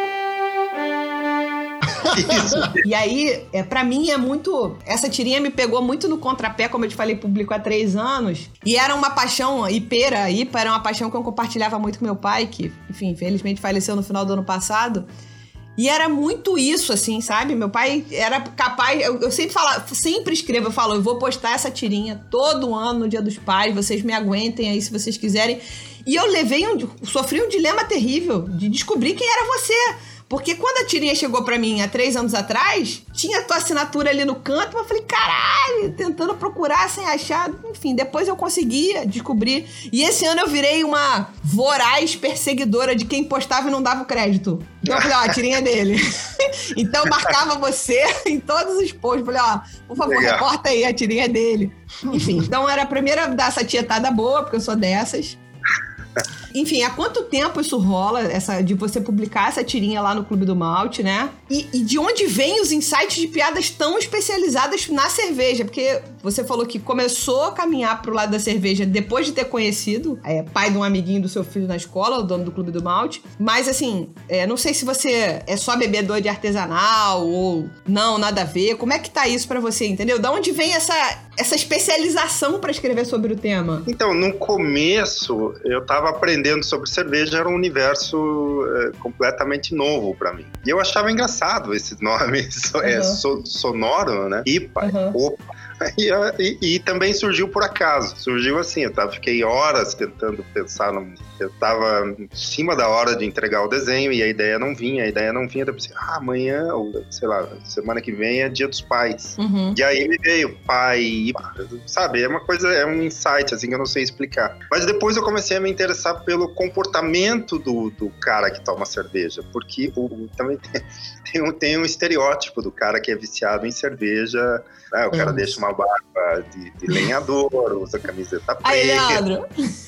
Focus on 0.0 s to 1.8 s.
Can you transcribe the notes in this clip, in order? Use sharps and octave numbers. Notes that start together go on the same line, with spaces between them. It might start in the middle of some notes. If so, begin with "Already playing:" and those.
Already playing: G4
D4
D4